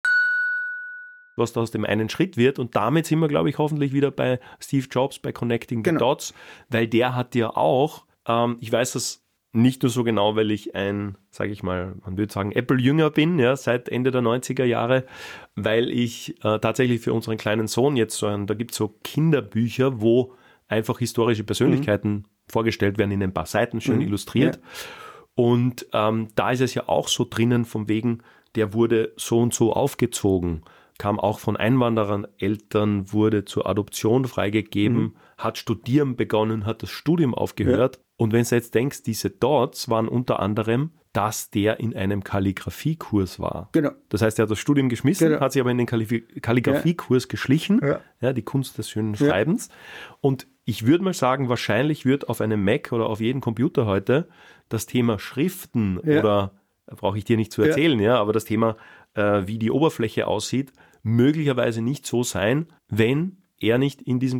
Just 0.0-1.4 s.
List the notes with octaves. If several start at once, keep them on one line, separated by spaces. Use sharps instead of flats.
F#6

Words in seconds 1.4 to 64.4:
was da aus dem einen Schritt wird. Und damit sind wir, glaube ich, hoffentlich wieder bei Steve Jobs, bei Connecting the Genau. Dots, weil der hat ja auch, ähm, ich weiß das nicht nur so genau, weil ich ein, sage ich mal, man würde sagen, Apple-Jünger bin, ja, seit Ende der 90er Jahre, weil ich äh, tatsächlich für unseren kleinen Sohn jetzt so ein, da gibt es so Kinderbücher, wo einfach historische Persönlichkeiten vorgestellt werden in ein paar Seiten, schön illustriert. Und ähm, da ist es ja auch so drinnen, vom wegen, der wurde so und so aufgezogen, kam auch von Einwanderern, Eltern, wurde zur Adoption freigegeben, hat studieren begonnen, hat das Studium aufgehört. Und wenn du jetzt denkst, diese Dots waren unter anderem, dass der in einem Kalligrafiekurs war. Genau. Das heißt, er hat das Studium geschmissen, Genau. hat sich aber in den Kalli- Kalligrafiekurs geschlichen, Ja. ja, die Kunst des schönen Schreibens. Und ich würde mal sagen, wahrscheinlich wird auf einem Mac oder auf jedem Computer heute das Thema Schriften Ja. oder brauche ich dir nicht zu erzählen, ja, aber das Thema, äh, wie die Oberfläche aussieht, möglicherweise nicht so sein, wenn er nicht in diesem